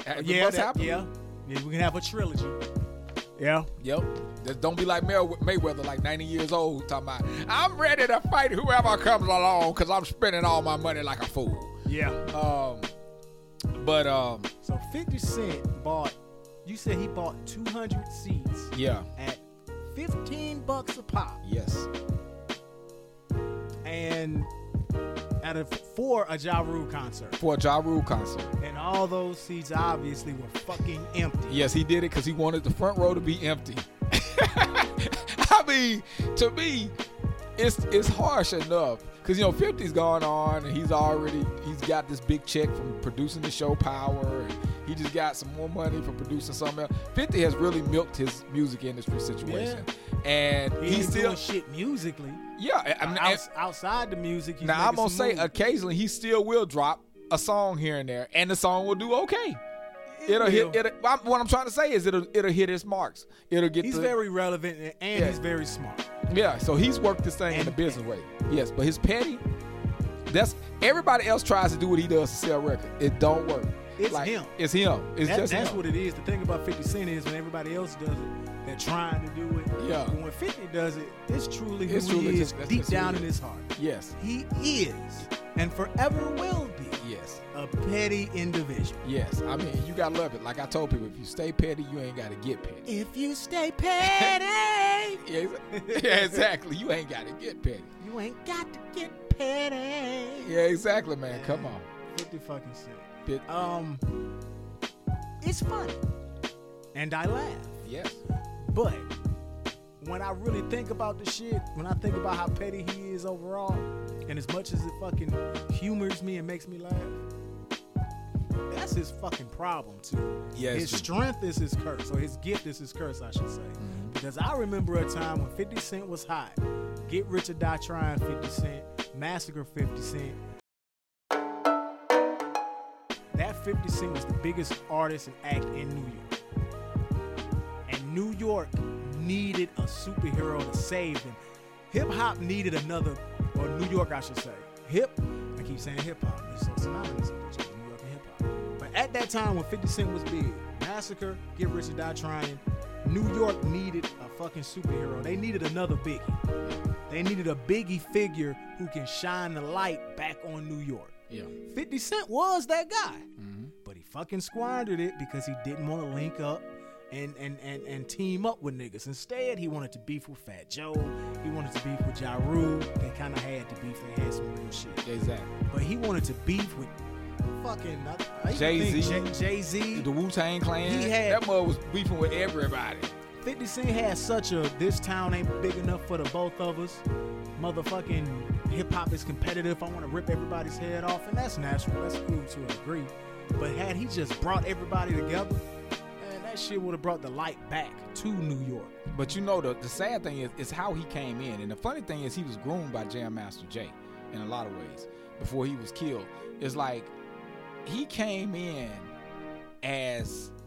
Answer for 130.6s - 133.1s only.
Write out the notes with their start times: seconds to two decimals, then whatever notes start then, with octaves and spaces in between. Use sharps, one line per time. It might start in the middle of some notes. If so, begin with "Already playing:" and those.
131.31 D3 G#3
131.65 D4 E5
132.10 B3 D#4 D5
132.40 D3
132.55 G#5